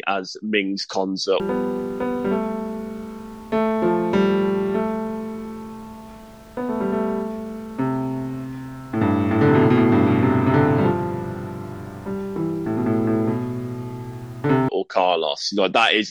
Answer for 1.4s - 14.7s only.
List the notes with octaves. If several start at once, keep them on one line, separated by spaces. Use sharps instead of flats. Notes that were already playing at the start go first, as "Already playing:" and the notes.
Already playing: F3 G3
B3
B3
G3
A3
A3
F3
G3
A3
B3
A3
G3
A3
C3
A2
G2
A2
D3
C3
B2
A2
B2
A2
G2
B2
C3
C3
D3
G3
F3
G3
E3
A2
B2
A2
A2
B2
D3
C3